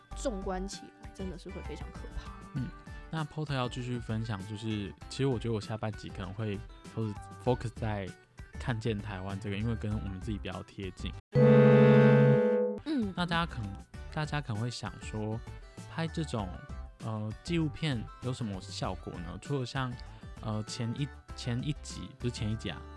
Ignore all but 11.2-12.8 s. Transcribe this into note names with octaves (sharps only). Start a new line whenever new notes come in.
C#3 G#3 A3 B4